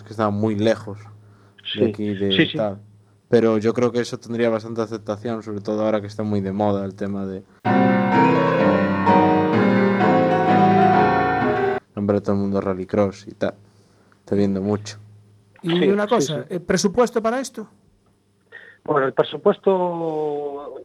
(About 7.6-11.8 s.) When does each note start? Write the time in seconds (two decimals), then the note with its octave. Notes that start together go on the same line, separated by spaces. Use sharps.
7.65 C2 A#2 G3 C4 F#4
8.12 C2 C3 E3 A3 A#4
8.24 B4
8.35 C#5
8.47 C5
8.59 G2 D3 F#3
9.06 G#2 D#3 F#3 B3 A#4
9.53 A#2 G3 C4 G#4
9.76 G4
10.00 G#2 E3 A3 C4 F#4
10.31 F#4
10.46 A2 E3 G3 B3 F#4
10.59 F#4
10.70 G4
10.77 F4
10.81 F#4
10.93 D#2 C#3 F3
11.41 C#2 B2 G#3 F#4
11.56 G4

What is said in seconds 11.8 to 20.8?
nombrar a todo el mundo rallycross y tal. Estoy viendo mucho. Y Sí, una cosa, sí. ¿eh, ¿presupuesto para esto? Bueno, el presupuesto